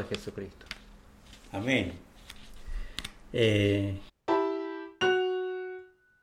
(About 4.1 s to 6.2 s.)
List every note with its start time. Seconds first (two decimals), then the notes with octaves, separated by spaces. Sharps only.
4.28 E4 G4 A5 B5
5.01 F#4 F#6 F7